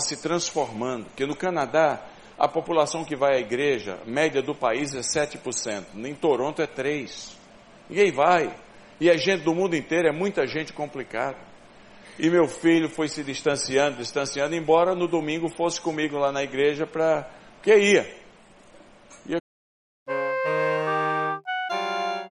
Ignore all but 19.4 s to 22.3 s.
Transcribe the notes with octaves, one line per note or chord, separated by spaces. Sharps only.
C#3 C5
D#3
G4
F#5
F#3 G3 F4 F5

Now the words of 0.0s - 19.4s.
se transformando, porque no Canadá a população que vai à igreja, média do país é 7%, em Toronto é 3%. Ninguém vai. E a gente do mundo inteiro, é muita gente complicada. E meu filho foi se distanciando, distanciando, embora no domingo fosse comigo lá na igreja para. Porque ia. Ia